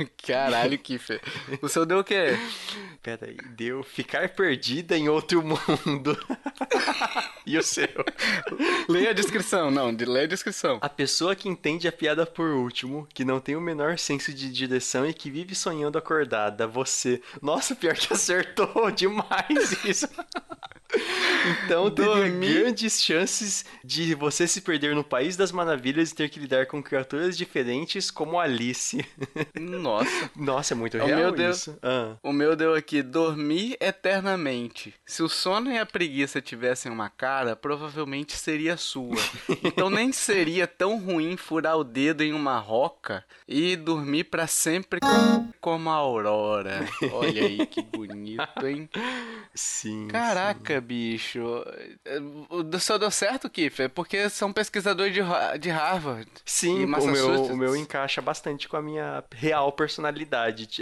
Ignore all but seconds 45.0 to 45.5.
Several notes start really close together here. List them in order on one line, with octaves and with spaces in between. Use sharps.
C#4 C#5 A#4 G#3 A#3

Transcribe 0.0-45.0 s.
caralho, Kiffer. O seu deu o quê? Pera aí, deu ficar perdida em outro mundo. e o seu? Leia a descrição, não, leia a descrição. A pessoa que entende a piada por último, que não tem o menor senso de direção e que vive sonhando acordada. Você. Nossa, pior que acertou demais isso. Então teria grandes chances de você se perder no País das Maravilhas e ter que lidar com criaturas diferentes como Alice. Nossa. Nossa, é muito O real meu deu- isso. Ah. O meu deu aqui, dormir eternamente. Se o sono e a preguiça tivessem uma cara, provavelmente seria sua. Então nem seria tão ruim furar o dedo em uma roca e dormir pra sempre